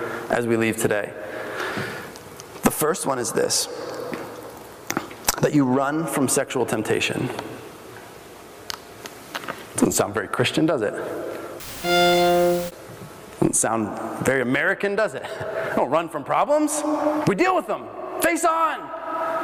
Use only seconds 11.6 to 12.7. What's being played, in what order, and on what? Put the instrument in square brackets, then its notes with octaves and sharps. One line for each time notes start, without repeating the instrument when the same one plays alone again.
[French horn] F3 [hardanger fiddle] F5